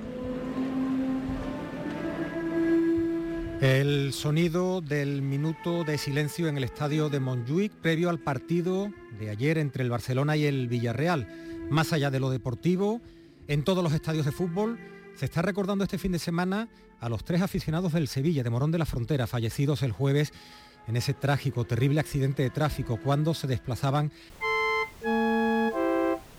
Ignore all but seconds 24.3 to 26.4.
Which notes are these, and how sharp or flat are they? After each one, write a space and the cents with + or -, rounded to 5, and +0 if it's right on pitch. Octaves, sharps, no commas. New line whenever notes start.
A4 +0 C6 -10
A3 +45 G#5 +15
E4 +10 G4 -10 C5 +0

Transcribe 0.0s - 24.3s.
El sonido del minuto de silencio en el estadio de Montjuic previo al partido de ayer entre el Barcelona y el Villarreal. Más allá de lo deportivo, en todos los estadios de fútbol se está recordando este fin de semana a los tres aficionados del Sevilla, de Morón de la Frontera, fallecidos el jueves en ese trágico, terrible accidente de tráfico cuando se desplazaban